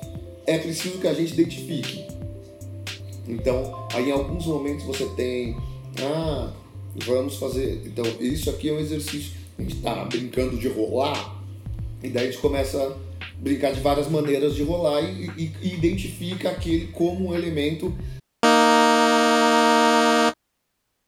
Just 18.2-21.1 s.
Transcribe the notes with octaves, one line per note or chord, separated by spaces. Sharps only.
A#3 D#4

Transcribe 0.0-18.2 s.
é preciso que a gente identifique. Então, aí em alguns momentos você tem, ah, vamos fazer, então isso aqui é um exercício a gente está brincando de rolar, e daí a gente começa a brincar de várias maneiras de rolar e, e, e identifica aquele como um elemento